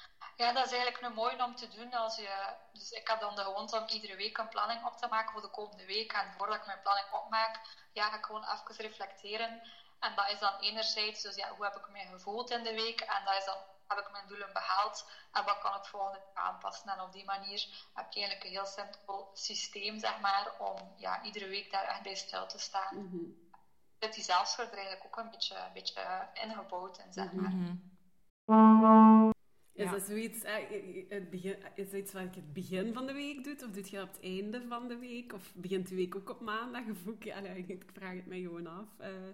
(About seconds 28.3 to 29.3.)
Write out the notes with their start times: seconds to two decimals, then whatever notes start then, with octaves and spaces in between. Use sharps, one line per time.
28.49 A3
28.81 A3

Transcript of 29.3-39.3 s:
Is dat zoiets, eh, het begin, is dat iets wat je het begin van de week doet? Of doe je dat op het einde van de week? Of begint de week ook op maandag? Of ook, ja, ik vraag het mij gewoon af. Uh.